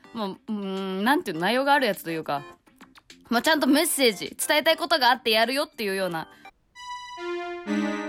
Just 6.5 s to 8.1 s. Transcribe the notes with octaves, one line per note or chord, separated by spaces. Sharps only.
B5
F4
G#3 D4 D#4 B6